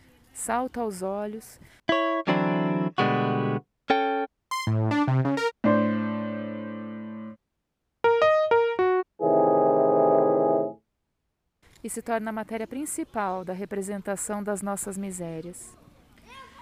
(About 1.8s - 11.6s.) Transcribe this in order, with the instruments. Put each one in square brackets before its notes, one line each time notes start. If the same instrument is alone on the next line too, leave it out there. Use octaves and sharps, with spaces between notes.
[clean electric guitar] E4 C#5
D3 E3 F#3 C4 D4 E4
B2 D3 G3 G#3 B3 F#4
C#4 A4 G5
[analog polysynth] C6
A2
D4
C3
C#3
A#4
[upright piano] A2 D4 C5
[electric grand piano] A#4
D#5
A#4
F#4
[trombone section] A2 C3 D#3 E3 E4 G#4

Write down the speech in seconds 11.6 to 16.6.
e se torna a matéria principal da representação das nossas misérias.